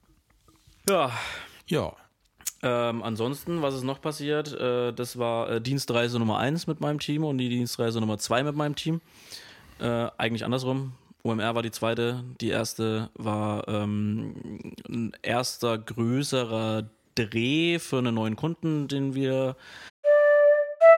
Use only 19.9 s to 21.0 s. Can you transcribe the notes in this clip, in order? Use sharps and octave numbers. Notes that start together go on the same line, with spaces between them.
D5
E5